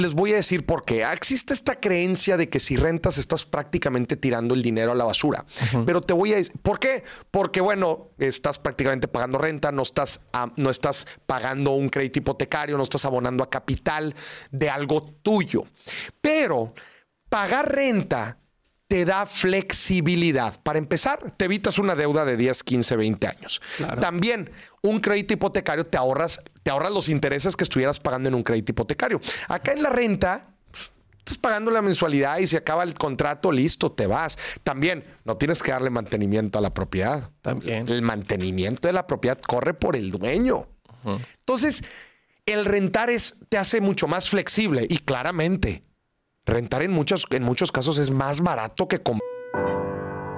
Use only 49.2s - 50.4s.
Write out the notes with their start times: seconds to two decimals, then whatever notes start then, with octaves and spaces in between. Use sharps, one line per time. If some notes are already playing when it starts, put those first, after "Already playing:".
Already playing: B4
49.54 G1 F2 D3 G3 B4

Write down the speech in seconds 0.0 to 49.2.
les voy a decir por qué. Existe esta creencia de que si rentas estás prácticamente tirando el dinero a la basura. Pero te voy a decir, ¿por qué? Porque bueno, estás prácticamente pagando renta, no estás, ah, no estás pagando un crédito hipotecario, no estás abonando a capital de algo tuyo. Pero pagar renta te da flexibilidad. Para empezar, te evitas una deuda de 10, 15, 20 años. También un crédito hipotecario te ahorras, te ahorras los intereses que estuvieras pagando en un crédito hipotecario. Acá en la renta, estás pagando la mensualidad y se acaba el contrato, listo, te vas. También no tienes que darle mantenimiento a la propiedad. También. El mantenimiento de la propiedad corre por el dueño. Entonces, el rentar es, te hace mucho más flexible y claramente rentar en muchos, en muchos casos es más barato que,